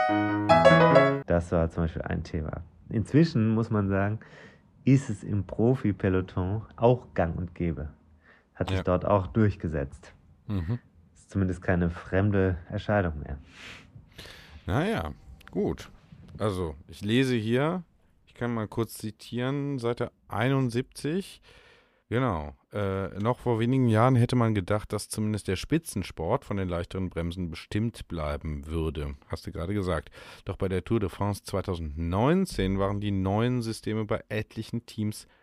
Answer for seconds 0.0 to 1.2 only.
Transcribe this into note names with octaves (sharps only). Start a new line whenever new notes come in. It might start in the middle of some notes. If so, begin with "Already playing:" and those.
Already playing: D#5 F#5
G#2
G#2
E2 E5 G#5
C#5 E5
E3
B4 D#5
C#3 C#5 E5